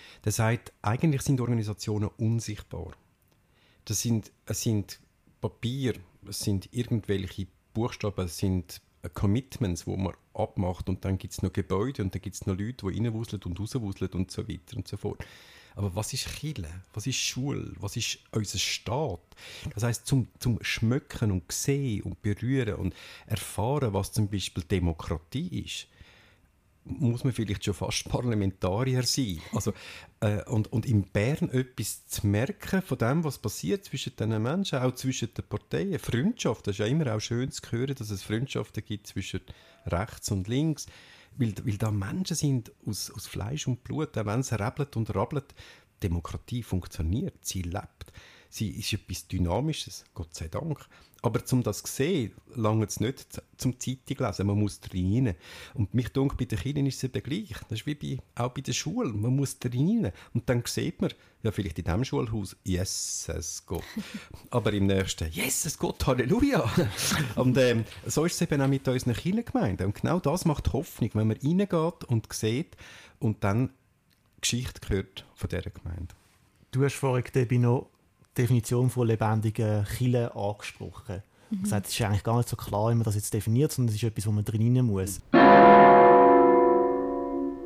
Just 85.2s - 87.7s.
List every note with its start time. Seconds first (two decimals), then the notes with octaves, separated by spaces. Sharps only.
85.34 C#4 F4 F#4 B4